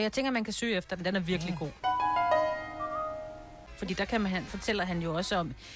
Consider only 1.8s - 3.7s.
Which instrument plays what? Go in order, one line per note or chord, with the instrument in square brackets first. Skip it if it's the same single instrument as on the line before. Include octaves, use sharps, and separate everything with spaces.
[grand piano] F#5 [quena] B5
[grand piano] G#5
F5
D#5
[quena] D6
D6
D#6